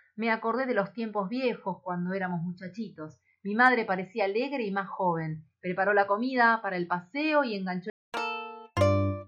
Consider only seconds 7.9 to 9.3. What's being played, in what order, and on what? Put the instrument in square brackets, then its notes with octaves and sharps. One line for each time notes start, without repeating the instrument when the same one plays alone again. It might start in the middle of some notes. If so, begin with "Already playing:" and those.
[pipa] A#3 A4
[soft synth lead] G2 [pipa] F4 D5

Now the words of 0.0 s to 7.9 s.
me acordé de los tiempos viejos cuando éramos muchachitos. Mi madre parecía alegre y más joven, Preparó la comida para el paseo y enganchó